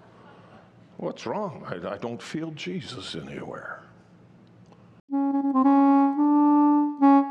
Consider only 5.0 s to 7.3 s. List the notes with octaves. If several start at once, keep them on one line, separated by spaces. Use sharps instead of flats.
C#4
C#4
C#4
C4
C#4
D4
C#4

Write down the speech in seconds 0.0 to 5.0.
What's wrong? I, I don't feel Jesus anywhere.